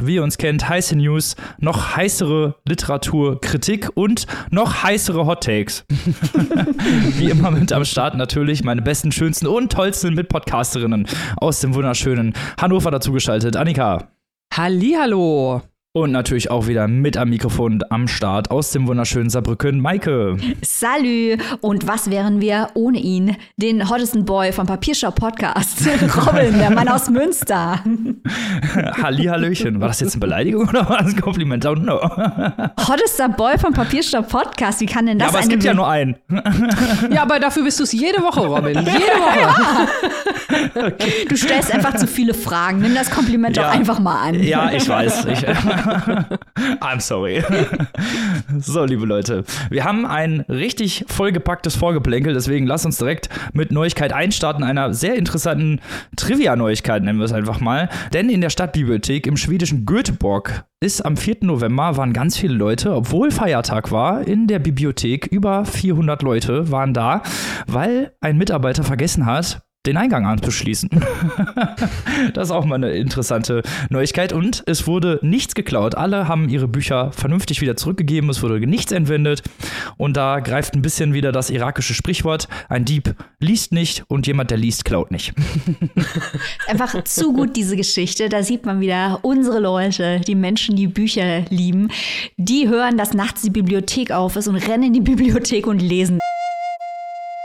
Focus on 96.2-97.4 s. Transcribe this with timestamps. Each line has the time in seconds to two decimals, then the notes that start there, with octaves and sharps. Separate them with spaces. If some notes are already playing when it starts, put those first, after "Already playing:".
Already playing: F5
96.80 F5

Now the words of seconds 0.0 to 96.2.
Wie ihr uns kennt, heiße News, noch heißere Literaturkritik und noch heißere Hot Takes. Wie immer mit am Start natürlich meine besten, schönsten und tollsten Mitpodcasterinnen aus dem wunderschönen Hannover dazugeschaltet. Annika. Hallihallo. Und natürlich auch wieder mit am Mikrofon am Start aus dem wunderschönen Saarbrücken, Maike. Salü! Und was wären wir ohne ihn? Den hottesten Boy vom Papiershop Podcast. Robin, der Mann aus Münster. Hallihallöchen. War das jetzt eine Beleidigung oder war das ein Kompliment? I don't know. Hottester Boy vom Papiershop Podcast. Wie kann denn das Ja, aber es gibt ja nur einen. Ja, aber dafür bist du es jede Woche, Robin. Jede Woche. Du stellst einfach zu viele Fragen. Nimm das Kompliment Ja. doch einfach mal an. Ja, ich weiß. Ich, I'm sorry. So, liebe Leute, wir haben ein richtig vollgepacktes Vorgeplänkel, deswegen lasst uns direkt mit Neuigkeit einstarten, einer sehr interessanten Trivia-Neuigkeit, nennen wir es einfach mal. Denn in der Stadtbibliothek im schwedischen Göteborg ist am 4. November waren ganz viele Leute, obwohl Feiertag war, in der Bibliothek. Über 400 Leute waren da, weil ein Mitarbeiter vergessen hat, den Eingang anzuschließen. das ist auch mal eine interessante Neuigkeit. Und es wurde nichts geklaut. Alle haben ihre Bücher vernünftig wieder zurückgegeben. Es wurde nichts entwendet. Und da greift ein bisschen wieder das irakische Sprichwort: Ein Dieb liest nicht und jemand, der liest, klaut nicht. Einfach zu gut, diese Geschichte. Da sieht man wieder unsere Leute, die Menschen, die Bücher lieben. Die hören, dass nachts die Bibliothek auf ist und rennen in die Bibliothek und lesen.